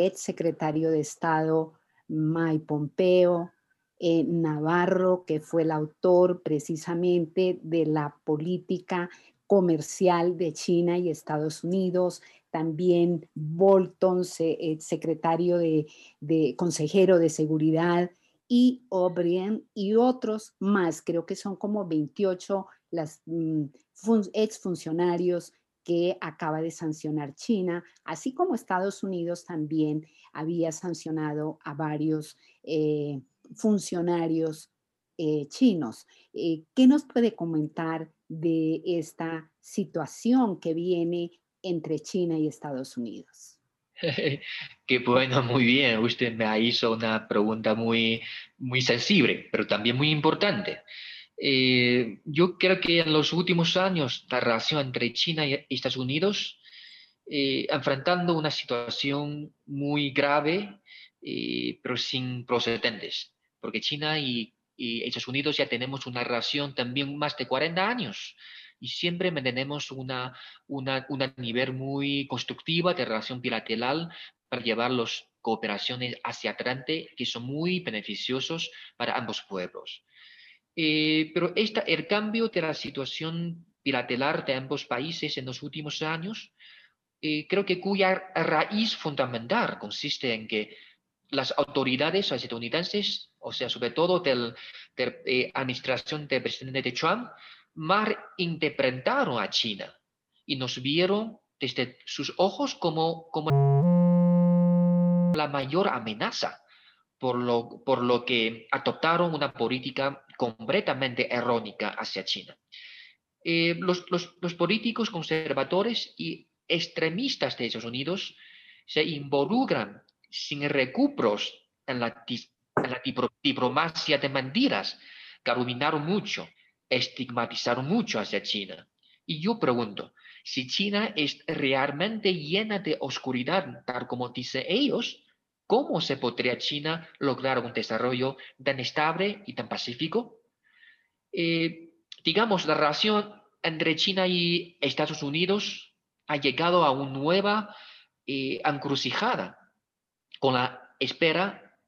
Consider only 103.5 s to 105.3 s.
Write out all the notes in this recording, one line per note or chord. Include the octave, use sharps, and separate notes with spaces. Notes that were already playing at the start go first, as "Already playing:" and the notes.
Already playing: C#3
F3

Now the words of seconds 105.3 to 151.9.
la mayor amenaza, por lo, por lo que adoptaron una política completamente errónica hacia China. Eh, los, los, políticos conservadores y extremistas de Estados Unidos se involucran sin recupros en la, en la diplomacia de mentiras, que arruinaron mucho, estigmatizaron mucho hacia China. Y yo pregunto, si China es realmente llena de oscuridad, tal como dicen ellos, ¿cómo se podría China lograr un desarrollo tan estable y tan pacífico? Eh, digamos, la relación entre China y Estados Unidos ha llegado a una nueva eh, encrucijada con la espera